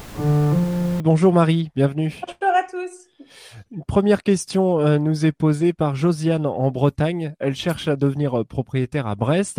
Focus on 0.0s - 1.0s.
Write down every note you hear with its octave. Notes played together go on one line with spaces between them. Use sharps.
D3
F3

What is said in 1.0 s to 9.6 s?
Bonjour Marie, bienvenue. Bonjour à tous. Une première question euh, nous est posée par Josiane en Bretagne. Elle cherche à devenir euh, propriétaire à Brest.